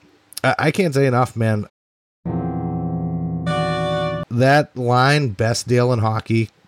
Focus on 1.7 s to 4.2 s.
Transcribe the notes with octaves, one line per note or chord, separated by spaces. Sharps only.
E2 A#2 F3 C4
D#3 F#4 D5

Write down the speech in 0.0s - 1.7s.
I can't say enough, man.